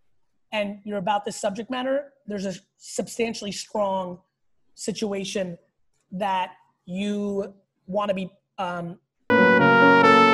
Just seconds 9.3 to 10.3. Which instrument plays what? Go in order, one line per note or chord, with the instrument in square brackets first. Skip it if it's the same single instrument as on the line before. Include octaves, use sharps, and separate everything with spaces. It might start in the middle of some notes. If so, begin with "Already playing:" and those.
Already playing: [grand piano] A2 A#3 C#4 [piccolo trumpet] B4
[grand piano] F#3
[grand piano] C#3 [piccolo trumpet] A#4
[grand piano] C#4
[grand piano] A#3 [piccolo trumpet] A4